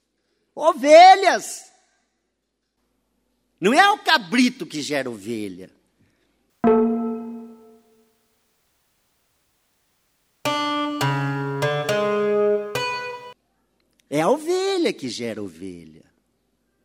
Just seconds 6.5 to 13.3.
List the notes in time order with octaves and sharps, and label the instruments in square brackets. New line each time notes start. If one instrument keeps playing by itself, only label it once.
[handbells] A#3 A4
[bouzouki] D4
C#3
D3
G#3
B4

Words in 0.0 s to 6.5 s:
Ovelhas. Não é o cabrito que gera ovelha,